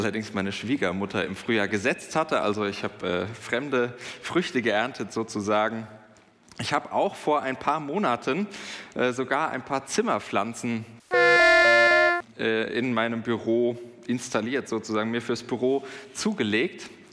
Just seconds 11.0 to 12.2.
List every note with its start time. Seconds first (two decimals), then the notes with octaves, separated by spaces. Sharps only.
11.13 F4 B4
11.40 E5
11.65 D5
11.91 D#5